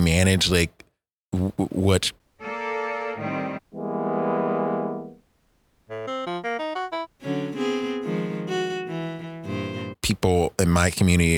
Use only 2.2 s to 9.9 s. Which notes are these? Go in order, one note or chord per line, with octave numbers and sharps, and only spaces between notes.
A#3 A4 D5
A2 D#3 G3 C4
E3 G3 G#3 A#3 B3
A2
C4
F3
A#3
D#4
F#4
E4
D3 F#3 C#4
B3 C4 G#4
D#3 F3 G#3
F#4
E3
G2 A#2 C5